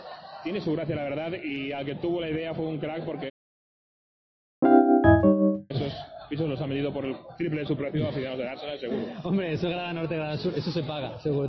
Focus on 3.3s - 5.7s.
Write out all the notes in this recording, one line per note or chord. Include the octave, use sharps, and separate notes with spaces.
C4 D4 E4 G4 F5 G5
E2 G#2 E4 D#5 G#5 G#6
G3 D#4 C#5